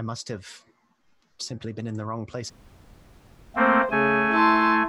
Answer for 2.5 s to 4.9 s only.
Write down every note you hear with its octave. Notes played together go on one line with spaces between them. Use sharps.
A3 A#3 C4 C5
C#3 A3 G#5
E4 A5 C6